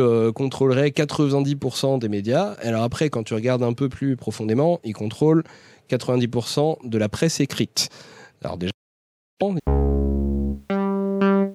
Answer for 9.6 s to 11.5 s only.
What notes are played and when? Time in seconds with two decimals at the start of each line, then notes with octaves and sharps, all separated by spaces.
9.67 C#2
10.70 G3
11.21 G3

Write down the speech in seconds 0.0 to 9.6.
euh, contrôleraient 90% des médias. Alors après, quand tu regardes un peu plus profondément, ils contrôlent 90% de la presse écrite. Alors déjà, il